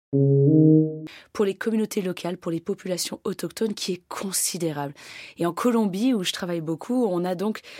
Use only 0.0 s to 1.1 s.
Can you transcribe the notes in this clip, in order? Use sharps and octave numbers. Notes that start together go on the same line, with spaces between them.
C#3
D#3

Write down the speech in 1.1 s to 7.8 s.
pour les communautés locales, pour les populations autochtones qui est considérable. Et en Colombie, où je travaille beaucoup, on a donc